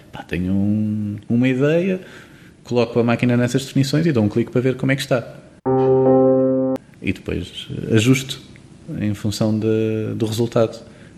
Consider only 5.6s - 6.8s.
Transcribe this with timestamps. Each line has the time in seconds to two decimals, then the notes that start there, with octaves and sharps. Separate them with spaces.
5.66 C3
5.86 C3
6.06 C4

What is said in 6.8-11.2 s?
E depois ajusto em função de, do resultado.